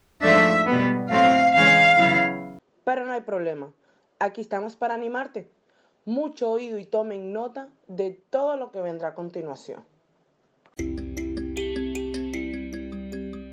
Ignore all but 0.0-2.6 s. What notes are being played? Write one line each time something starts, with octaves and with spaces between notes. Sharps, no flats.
G#2 F3 A3 D4 E5
B2 G3 B3
A2 F#3 A3 C4 F5
C#3 E3 G#3 C#4 F5
C#3 F#3 B3 E4